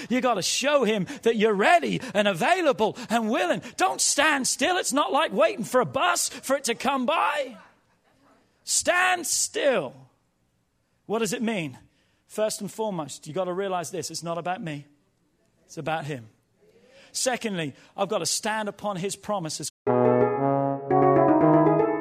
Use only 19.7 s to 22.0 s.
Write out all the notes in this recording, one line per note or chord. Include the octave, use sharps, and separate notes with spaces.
B2 G#4
A4
G#4
C#3
C#3 F#4
F#4
E4
D#4
D#3 E4
E4
G#4
A4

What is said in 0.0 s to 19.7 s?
You've got to show Him that you're ready and available and willing. Don't stand still. It's not like waiting for a bus for it to come by. Stand still. What does it mean? First and foremost, you've got to realize this it's not about me, it's about Him. Secondly, I've got to stand upon his promises.